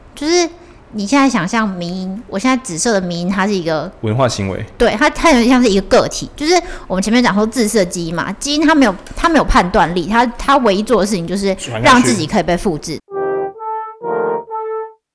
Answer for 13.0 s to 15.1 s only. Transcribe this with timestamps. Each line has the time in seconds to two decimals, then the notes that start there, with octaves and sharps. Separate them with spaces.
13.11 F2 C3 D#3 G4
13.56 A4
14.03 D#2 D3 F3 A3 A#4
14.50 A4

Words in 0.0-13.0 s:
就是。你现在想象迷因，我现在紫色的迷因，它是一个文化行为，对它，它有点像是一个个体，就是我们前面讲说自设基因嘛，基因它没有它没有判断力，它它唯一做的事情就是让自己可以被复制。